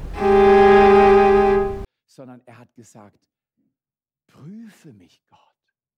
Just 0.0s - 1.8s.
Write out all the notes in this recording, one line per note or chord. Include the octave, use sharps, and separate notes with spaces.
G#3 G4